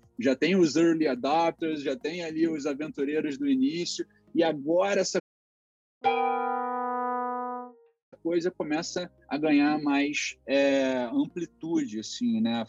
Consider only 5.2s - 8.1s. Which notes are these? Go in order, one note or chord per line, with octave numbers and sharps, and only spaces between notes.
B3 A#4 G5 G#5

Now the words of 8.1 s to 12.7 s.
coisa começa a ganhar mais é, amplitude, assim, né?